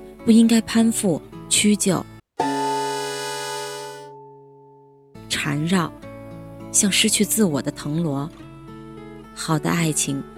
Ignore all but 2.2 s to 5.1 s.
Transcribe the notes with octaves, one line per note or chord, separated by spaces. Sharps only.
C#3 D4 G#4 B4 A5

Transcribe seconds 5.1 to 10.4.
缠绕。像失去自我的藤萝。好的爱情